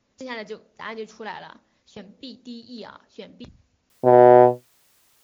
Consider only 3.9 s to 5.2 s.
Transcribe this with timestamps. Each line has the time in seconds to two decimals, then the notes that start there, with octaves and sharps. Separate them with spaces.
4.05 B2